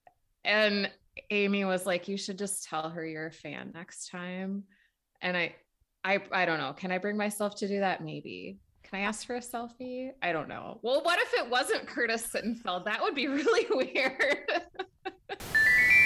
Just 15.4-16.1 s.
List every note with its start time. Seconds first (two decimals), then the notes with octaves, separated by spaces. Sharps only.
15.55 A6
15.66 B6
15.78 C#7
15.90 D7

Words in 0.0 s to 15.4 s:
And Amy was like, you should just tell her you're a fan next time. And I I I don't know. Can I bring myself to do that? Maybe. Can I ask for a selfie? I don't know. Well, what if it wasn't Curtis Sittenfeld? That would be really weird.